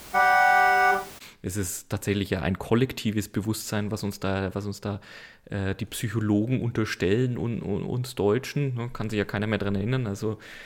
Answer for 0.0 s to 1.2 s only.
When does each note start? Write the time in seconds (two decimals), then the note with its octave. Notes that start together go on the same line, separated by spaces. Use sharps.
0.14 G3 G4 F#5